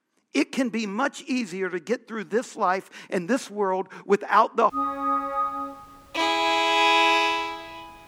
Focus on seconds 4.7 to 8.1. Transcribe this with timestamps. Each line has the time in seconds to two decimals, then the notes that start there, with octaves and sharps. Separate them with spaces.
4.71 C#4 D#6
6.15 E4 G#4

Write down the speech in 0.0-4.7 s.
It can be much easier to get through this life and this world without the